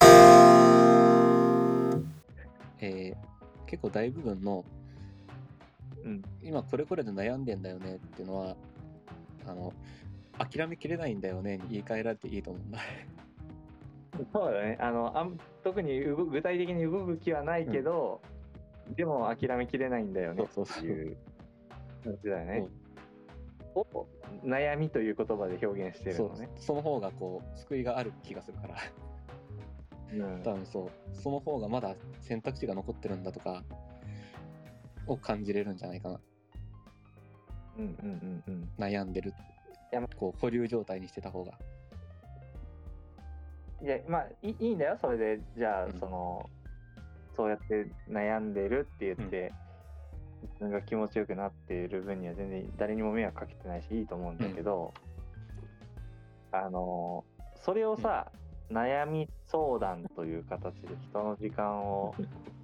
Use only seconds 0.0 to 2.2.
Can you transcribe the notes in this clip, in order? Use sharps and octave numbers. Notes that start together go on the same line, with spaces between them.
C3 F3 A#3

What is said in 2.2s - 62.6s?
えー結構大部分の、うん、今これこれで悩んでんだよねっていうのは、あの、諦めきれないんだよねに言い換えられていいと思うんだ。そうだね。あのあん特に動具体的に動く気はないけど、でも諦めきれないんだよねっていう感じだよね。を悩みという言葉で表現してるのね。その方がこう救いがある気がするから。うん。多分そう。その方がまだ選択肢が残ってるんだとかを感じれるんじゃないかな。うんうんうんうん。悩んでる。やこう保留状態にしてた方が。いやまあいいいいんだよ。それでじゃあ、うん。そのそうやって悩んでるって言って、自分が気持ちよくなっている分には全然誰にも迷惑かけてないしいいと思うんだけど、あのそれをさ、悩み相談という形で人の時間を、